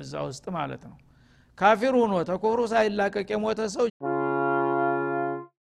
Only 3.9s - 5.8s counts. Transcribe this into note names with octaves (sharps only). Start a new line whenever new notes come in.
C#3 F4